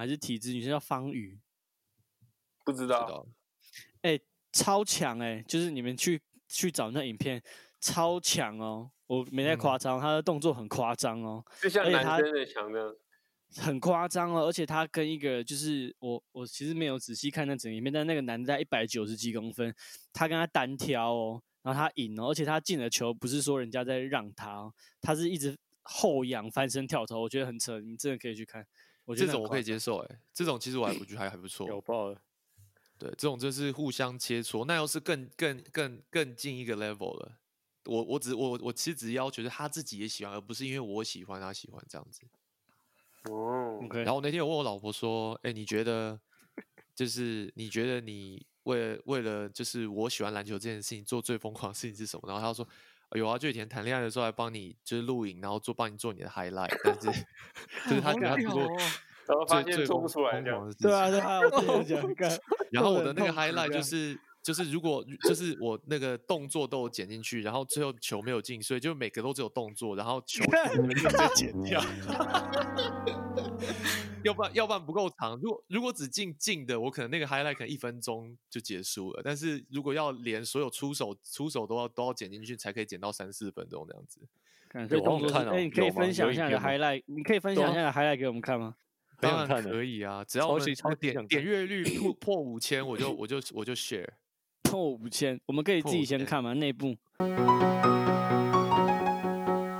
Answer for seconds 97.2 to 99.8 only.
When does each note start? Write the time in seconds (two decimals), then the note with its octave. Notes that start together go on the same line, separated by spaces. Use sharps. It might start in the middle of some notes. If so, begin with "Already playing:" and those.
Already playing: F#3
97.37 B2
97.48 B5
97.60 F#3
97.83 B2 D#6
98.06 F#3
98.30 B2
98.53 F#3 C#6
98.71 F#3 A#5
98.88 G#5
99.00 F#3
99.06 G#5
99.23 F#3
99.47 F#3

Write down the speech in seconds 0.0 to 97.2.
还是体制女生叫方宇？不知道，哎、超强哎、就是你们去去找那影片，超强哦！我没太夸张，他的动作很夸张哦，就像男生的强的，很夸张哦。而且他跟一个就是我我其实没有仔细看那整个影片，但那个男的在一百九十几公分，他跟他单挑哦，然后他赢哦，而且他进了球不是说人家在让他哦，他是一直后仰翻身跳投，我觉得很扯，你真的可以去看。我觉得这种我可以接受，哎，这种其实我还我觉得还还不错，有爆了。对，这种就是互相切磋，那又是更更更更进一个 level 了。我我只我我其实只要求是他自己也喜欢，而不是因为我喜欢他喜欢这样子。哦，OK，然后那天我问我老婆说：“哎，你觉得 就是你觉得你为了为了就是我喜欢篮球这件事情做最疯狂的事情是什么？”然后她说：“有啊，就以前谈恋爱的时候还帮你就是录影，然后做帮你做你的 highlight，但是 就是他觉得他做过然后发最最疯现做不出来这样，对啊，情。对啊，我跟你讲看，然后我的那个 highlight 就是就是如果就是我那个动作都有剪进去，然后最后球没有进，所以就每个都只有动作，然后球 没有被剪掉。要不然要不然不够长。如果如果只进进的，我可能那个 highlight 可能一分钟就结束了。但是如果要连所有出手出手都要都要剪进去，才可以剪到三四分钟这样子。看这有动作是，看哦哎，你可以分享一下你的 highlight，你可以分享一下你的 highlight 给我们看吗？当然可以啊，只要我们超级超级点点阅率破破五千，我就我就我就 share。破五千，我们可以自己先看嘛？内部